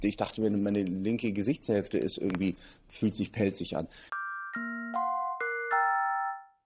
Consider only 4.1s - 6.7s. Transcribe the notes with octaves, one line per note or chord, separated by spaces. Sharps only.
D6 F6 G6
A#3 F6 A#6
F5 F#5 C6
A#4 D6 F#6 C7
G5 A#5 E6 F6 A6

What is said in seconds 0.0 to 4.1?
ich dachte mir meine linke Gesichtshälfte ist irgendwie fühlt sich pelzig an